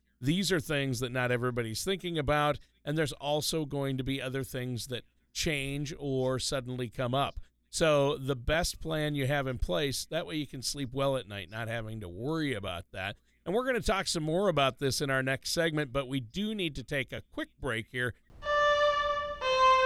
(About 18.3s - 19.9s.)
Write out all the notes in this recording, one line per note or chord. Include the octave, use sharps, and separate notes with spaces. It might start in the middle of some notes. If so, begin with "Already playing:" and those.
D5
C5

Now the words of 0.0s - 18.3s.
These are things that not everybody's thinking about, and there's also going to be other things that change or suddenly come up. So the best plan you have in place, that way you can sleep well at night, not having to worry about that. And we're going to talk some more about this in our next segment, but we do need to take a quick break here.